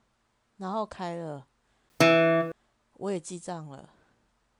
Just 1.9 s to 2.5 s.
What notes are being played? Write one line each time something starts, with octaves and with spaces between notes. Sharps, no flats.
E3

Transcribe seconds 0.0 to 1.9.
然后开了，